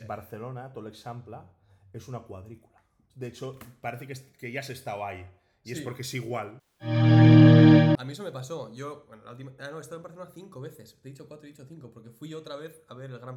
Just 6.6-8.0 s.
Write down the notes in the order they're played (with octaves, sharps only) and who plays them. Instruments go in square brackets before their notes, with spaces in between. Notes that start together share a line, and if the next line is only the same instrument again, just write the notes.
[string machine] A#2 D#3 D#4 D5 G5 G#6